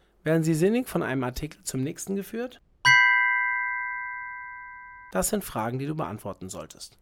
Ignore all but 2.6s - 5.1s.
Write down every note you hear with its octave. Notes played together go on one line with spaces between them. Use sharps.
B5 G6 B6 C7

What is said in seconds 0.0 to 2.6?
Werden sie sinnig von einem Artikel zum nächsten geführt?